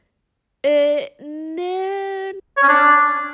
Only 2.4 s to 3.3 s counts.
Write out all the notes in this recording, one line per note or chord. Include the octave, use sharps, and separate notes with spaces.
C#5
C#4
D4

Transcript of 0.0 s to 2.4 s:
uh, na,